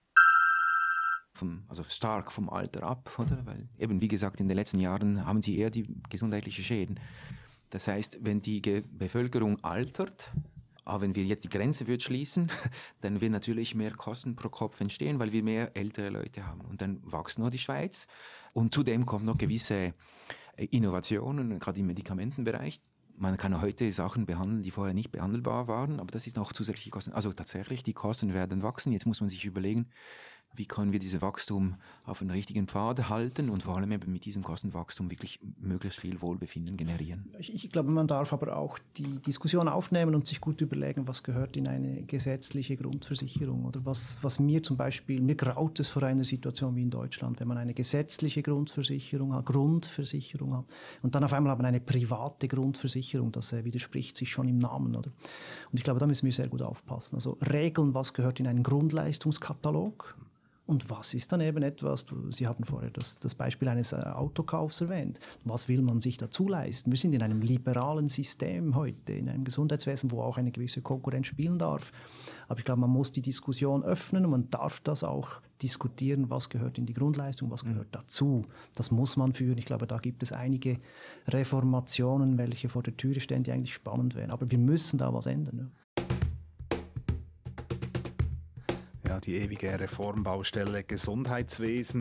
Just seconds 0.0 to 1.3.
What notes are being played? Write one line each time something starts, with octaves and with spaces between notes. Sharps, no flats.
E6 F6 G6